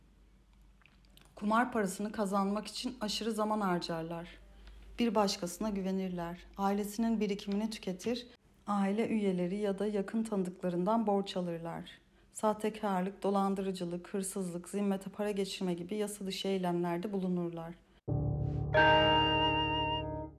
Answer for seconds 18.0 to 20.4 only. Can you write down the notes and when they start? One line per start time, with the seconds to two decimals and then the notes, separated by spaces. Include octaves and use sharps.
18.08 D1 A#1
18.74 D#4 G#4 A#4 D#5 A#5 G6